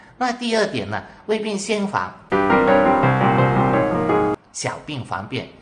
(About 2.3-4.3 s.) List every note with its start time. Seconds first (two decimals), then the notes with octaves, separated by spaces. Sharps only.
2.32 G2 G4
2.50 G3 C4 A#4
2.68 G2 C#5
2.85 G3 C4
3.03 C2 C5
3.21 A#2 G3 C4
3.38 C2 C5
3.56 A#2 G3 C4
3.73 G#2 C#5
3.91 F3 A#3
4.09 G#2 G#4